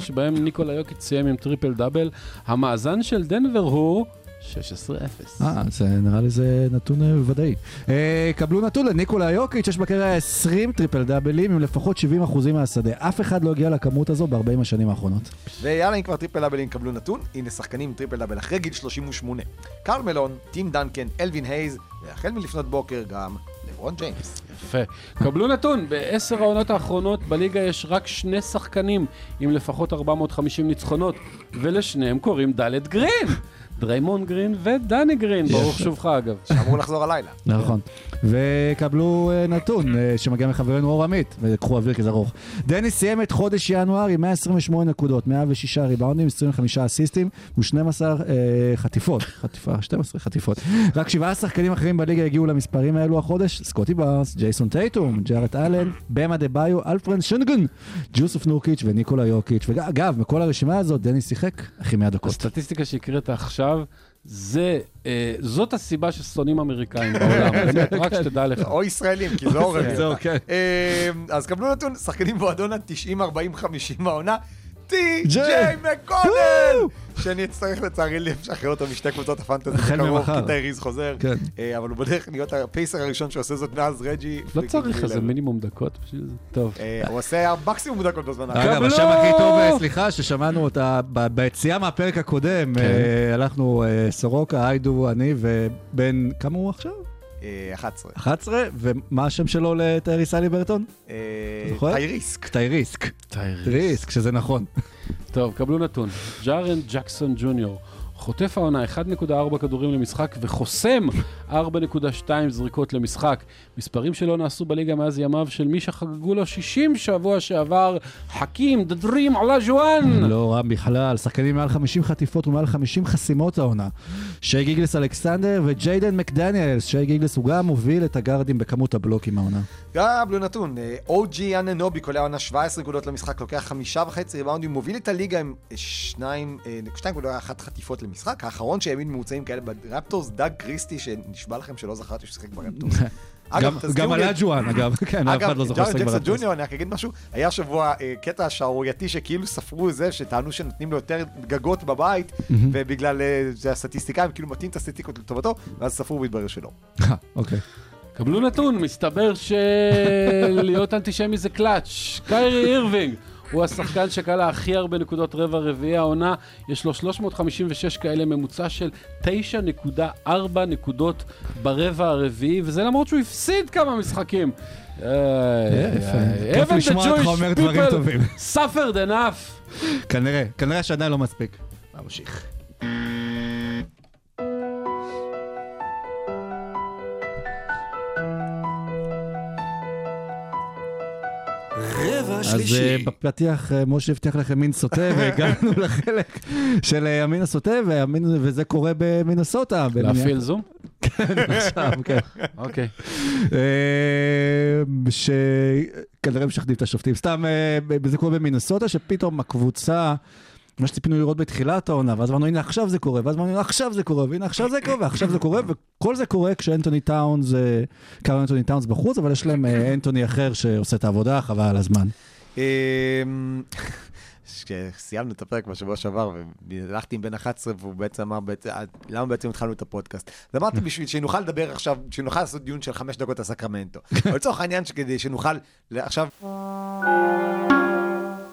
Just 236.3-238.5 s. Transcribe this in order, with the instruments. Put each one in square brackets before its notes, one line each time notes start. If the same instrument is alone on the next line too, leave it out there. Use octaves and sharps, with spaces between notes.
[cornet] G3
[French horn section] F3 F4 [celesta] G#5 F#6
[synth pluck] C#4 [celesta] C#6 F6 G#6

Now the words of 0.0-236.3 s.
שבהם ניקולה יוקיץ' סיים עם טריפל דאבל, המאזן של דנבר הוא 16-0. אה, זה נראה לי זה נתון אה, ודאי. אה, קבלו נתון לניקולה יוקיץ', יש בקריירה 20 טריפל דאבלים עם לפחות 70% מהשדה. אף אחד לא הגיע לכמות הזו ב-40 השנים האחרונות. ויאללה, אם כבר טריפל דאבלים קבלו נתון, הנה שחקנים עם טריפל דאבל אחרי גיל 38. קרל מלון, טים דנקן, אלווין הייז, והחל מלפנות בוקר גם לברון ג'יימס. יפה. קבלו נתון, בעשר העונות האחרונות בליגה יש רק שני שחקנים עם לפחות 450 ניצחונות, ולשניהם קוראים דלת גרין. דריימון גרין ודני גרין, ברוך שובך אגב. שאמור לחזור הלילה. נכון. וקבלו אה, נתון אה, שמגיע מחברנו אור עמית, וקחו אוויר כי זה ארוך. דני סיים את חודש ינואר עם 128 נקודות, 106 ריבאונדים, 25 אסיסטים ו-12 אה, חטיפות. חטיפה, 12 חטיפות. רק שבעה שחקנים אחרים בליגה הגיעו למספרים האלו החודש, סקוטי בארס, ג'ייסון טייטום, ג'ארט אלן, במה דה ביו, אלפרן שנגן, ג'וסוף נורקיץ' וניקולה יוקיץ'. ואגב, מכל הרשימה הזאת, דני שיחק הכי 100 דקות. הסטטיסטיקה שהקראת עכשיו, זה, אה, זאת הסיבה ששונאים אמריקאים בעולם, באמת, רק שתדע לך. או ישראלים, כי זה אורן. זהו, כן. אז קבלו נתון, שחקנים במועדון ה-90-40-50 העונה, טי ג'יי. שאני אצטרך לצערי לשחרר אותו משתי קבוצות הפנטזי החל בקרוב, ממחר. כי טייריז חוזר. כן. אה, אבל הוא בדרך להיות הפייסר הראשון שעושה זאת מאז רג'י. לא צריך איזה. מינימום דקות בשביל זה. טוב. אה, הוא עושה מקסימום דקות בזמן האחרון. אגב! השם הכי טוב, אה, סליחה, ששמענו אותה ביציאה מהפרק הקודם, כן. הלכנו סורוקה, היידו, אני ובן, כמה הוא עכשיו? אה, 11. 11, ומה השם שלו לתייריס אלי ברטון? זוכר? טייריסק. טייריסק. טייריסק, שזה נכון. טוב, קבלו נתון. ג'ארן ג'קסון ג'וניור חוטף העונה 1.4 כדורים למשחק וחוסם 4.2 זריקות למשחק. מספרים שלא נעשו בליגה מאז ימיו של מי שחגגו לו 60 שבוע שעבר, חכים, דדרים עולה ג'ואן. לא רע בכלל, שחקנים מעל 50 חטיפות ומעל 50 חסימות העונה. שי גיגלס אלכסנדר וג'יידן מקדניאלס, שי גיגלס הוא גם מוביל את הגארדים בכמות הבלוקים העונה. קבלו נתון, אה, אוג'י אננובי קולע עונה 17 נקודות למשחק, לוקח חמישה וחצי ריבאונדים, מוביל את הליגה עם אה, שניים, אה, 2.1 חטיפות למשחק. האחרון שהעמיד ממוצעים כאלה ברפטורס, דאג קריסטי, שנשבע לכם שלא זכרתי שהוא שיחק ברפטורס. אגב, גם- עלה ג'ואן, אגב, כן, אף אחד לא זוכר אגב, לשחק ברפטורס. ג'וניור, אני רק אגיד משהו, היה שבוע אה, קטע שערורייתי שכאילו ספרו זה, שטענו שנותנים לו יותר גגות בבית, ובגלל אה, הסטטיסטיקאים כאילו מתאים את הסטטיסטיקות לטובתו, ואז ספרו והתברר שלא. אה, אוקיי. קבלו נתון, מסתבר שלהיות אנטישמי זה קלאץ'. קיירי אירווינג הוא השחקן שקלע הכי הרבה נקודות ברבע רביעי העונה, יש לו 356 כאלה, ממוצע של 9.4 נקודות ברבע הרביעי, וזה למרות שהוא הפסיד כמה משחקים. יפה. כיף Even the לשמוע אותך אומר דברים טובים. suffered enough. כנראה, כנראה שעדיין לא מספיק. ממשיך. רבע אז אה. בפתיח אה, משה הבטיח לכם מין סוטה והגענו לחלק של אה, המין הסוטה והמין- וזה קורה במינסוטה. להפעיל זום? עכשיו, כן. אוקיי. אה, שכנראה משכנעים את השופטים. סתם, אה, זה קורה במינסוטה, שפתאום הקבוצה, מה שציפינו לראות בתחילת העונה, ואז אמרנו, הנה עכשיו זה קורה, ואז אמרנו, עכשיו זה קורה, והנה עכשיו זה קורה, ועכשיו זה קורה, וכל זה קורה כשאנטוני טאונס, אה, קארל אנטוני טאונס בחוץ, אבל יש להם אה, אנטוני אחר שעושה את העבודה, חבל על הזמן. כשסיימנו את הפרק בשבוע שעבר, והלכתי עם בן 11, והוא בעצם אמר, בעצם, למה בעצם התחלנו את הפודקאסט? אז אמרתי, בשביל שנוכל לדבר עכשיו, שנוכל לעשות דיון של חמש דקות על סקרמנטו. אבל לצורך העניין, כדי שנוכל עכשיו